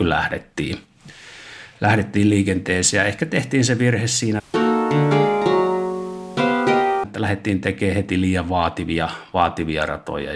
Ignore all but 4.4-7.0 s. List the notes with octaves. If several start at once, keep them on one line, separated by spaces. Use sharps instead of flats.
A#3 D#4 F#4 A4
D3
G#3 G#4 D5 F5
F#3 A#5
B3 G4 C5 F5
G4 A#4 D#5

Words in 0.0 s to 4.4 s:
kuin lähdettiin lähdettiin liikenteeseen ja ehkä tehtiin se virhe siinä,